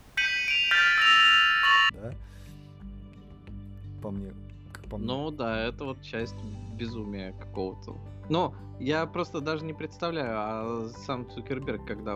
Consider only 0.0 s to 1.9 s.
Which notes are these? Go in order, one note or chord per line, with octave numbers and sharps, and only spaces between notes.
G6 B6 C#7 D#7 F#7
D7 F7
F6 G6 A6 B6
E6 A#6 F7
F7
C#6 A6 A#6 F#7